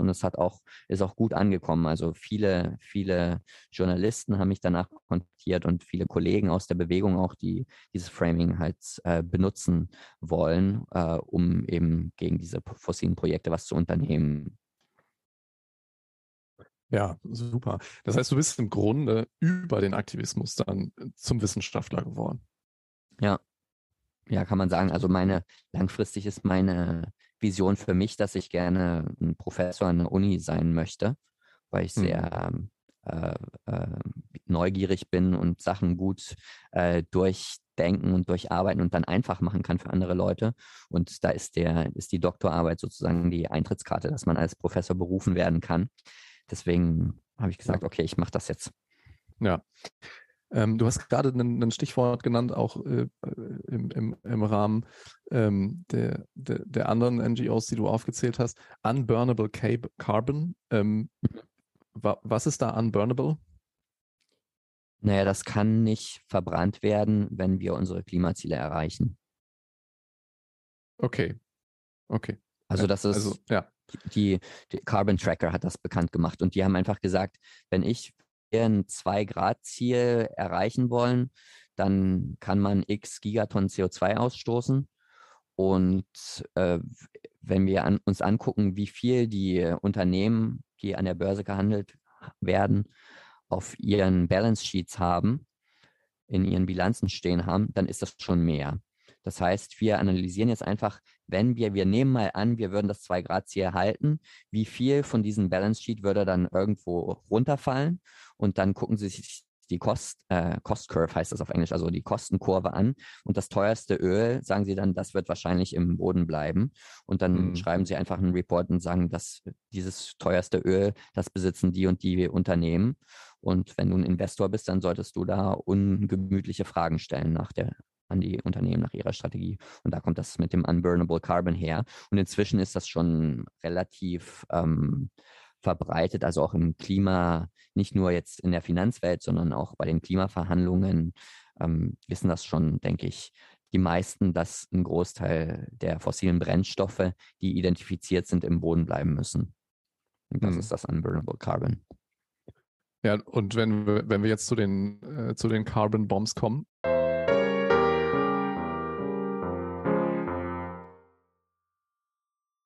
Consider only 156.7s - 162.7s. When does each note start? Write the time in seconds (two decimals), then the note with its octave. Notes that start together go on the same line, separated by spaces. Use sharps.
156.84 E2 C5 E5
157.28 C#3 G3 A#4 C#5
157.70 E2 G4 A#4
158.13 C#3 G3
158.56 E2
158.98 C#3 G3
159.42 F2
159.85 C#3 F3 G#3
160.27 F2